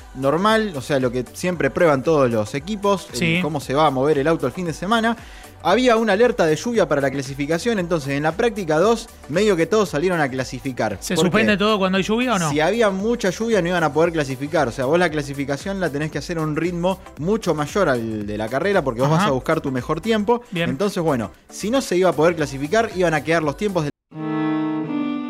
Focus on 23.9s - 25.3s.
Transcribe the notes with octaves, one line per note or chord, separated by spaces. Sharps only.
D#3 A3
B3 D4